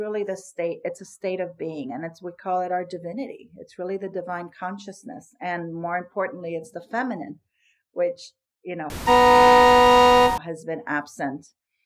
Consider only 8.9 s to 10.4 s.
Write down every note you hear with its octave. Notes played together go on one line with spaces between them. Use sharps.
B3 A#5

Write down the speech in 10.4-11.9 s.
has been absent